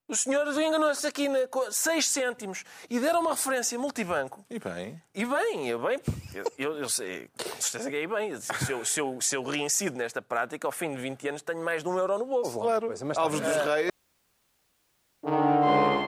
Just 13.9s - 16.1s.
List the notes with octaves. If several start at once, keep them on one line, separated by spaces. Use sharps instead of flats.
D3 D#3
C#2 C6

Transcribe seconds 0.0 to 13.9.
O senhor enganou-se aqui na 6 cêntimos. E deram uma referência multibanco. E bem. E bem, eu bem, eu, eu, eu sei, com certeza que é bem. Se eu, se, eu, se eu reincido nesta prática, ao fim de 20 anos tenho mais de um euro no bolso. Claro. Coisa, mas Alves dos Reis.